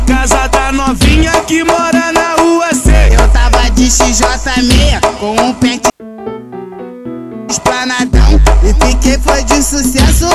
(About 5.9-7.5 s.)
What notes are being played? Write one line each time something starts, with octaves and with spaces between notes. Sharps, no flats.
A3
G4
B2 A4
F#3 G4
G4
B3 F#4
B2 E4
A3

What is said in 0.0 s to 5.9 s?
casa da novinha que mora na rua C. Eu tava de XJ6 com um pente